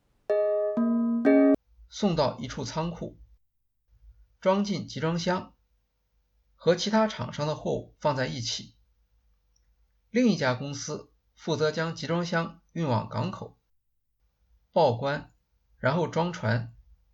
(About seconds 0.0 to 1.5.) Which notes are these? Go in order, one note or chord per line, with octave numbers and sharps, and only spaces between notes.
G#4 D#5
A#3
C#4 G#4 D#5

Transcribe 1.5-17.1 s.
送到一处仓库，装进集装箱，和其他厂商的货物放在一起。另一家公司负责将集装箱运往港口报关，然后装船，